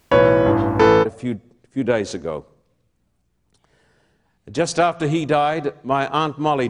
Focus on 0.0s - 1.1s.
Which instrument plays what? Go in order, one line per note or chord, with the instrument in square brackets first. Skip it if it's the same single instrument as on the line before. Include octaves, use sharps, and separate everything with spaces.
[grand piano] B1 A2 E3 B4 C#5
A1 G2 E3
A1 A2 E3 A4 B4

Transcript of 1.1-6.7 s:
a few, few days ago. Just after he died, my Aunt Molly